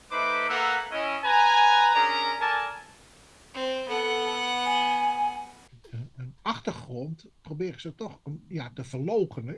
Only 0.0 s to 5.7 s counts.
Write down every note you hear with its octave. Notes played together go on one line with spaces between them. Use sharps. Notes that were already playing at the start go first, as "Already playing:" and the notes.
A3 D#4 B4 C5 B5 D6
A#3 A4 B4 E5 F#5 A#5
C#4 E4 D#5
B4 G#5 A#5
C#4 D4 G#4 A#4 A#5
A4 A#4 D5 G#5 A5
C4
B3 A4 F#5
G#5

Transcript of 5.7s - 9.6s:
een, een, achtergrond proberen ze toch um, ja, te verlogenen.